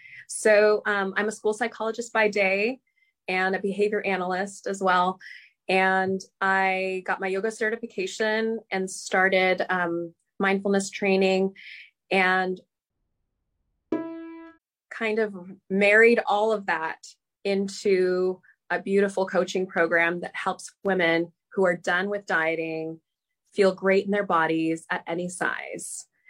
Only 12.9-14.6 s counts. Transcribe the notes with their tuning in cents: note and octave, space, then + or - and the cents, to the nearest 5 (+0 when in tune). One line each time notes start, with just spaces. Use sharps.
E4 -5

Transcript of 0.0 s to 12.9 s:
So um, I'm a school psychologist by day and a behavior analyst as well. And I got my yoga certification and started um, mindfulness training and